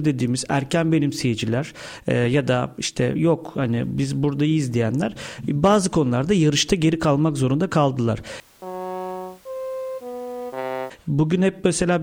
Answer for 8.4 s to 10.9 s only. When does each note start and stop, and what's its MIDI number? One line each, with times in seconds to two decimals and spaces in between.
8.63 9.32 54
9.46 10.01 72
10.01 10.50 59
10.53 10.85 48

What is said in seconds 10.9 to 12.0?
Bugün hep mesela